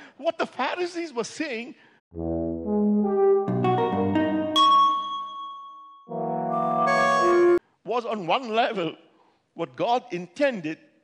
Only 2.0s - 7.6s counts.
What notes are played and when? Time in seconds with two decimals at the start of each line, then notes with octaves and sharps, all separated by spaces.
2.15 E2
2.65 G#3
3.03 G4
3.48 B1
3.64 F#4
3.78 A#4
3.92 G2
4.15 D#4
4.56 C#6
6.10 E3 F#3 A#3
6.50 D6
6.87 C#5 C#6
7.21 F4